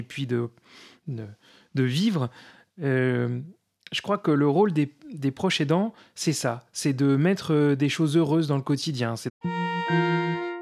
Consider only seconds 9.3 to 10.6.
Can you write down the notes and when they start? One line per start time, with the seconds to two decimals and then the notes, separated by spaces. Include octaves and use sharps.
9.44 F3 A#4 A#5
9.88 E3 F4 G6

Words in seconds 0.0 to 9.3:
puis de de, vivre. Euh, je crois que le rôle des, proches aidants, c'est ça, c'est de mettre euh, des choses heureuses dans le quotidien, c'est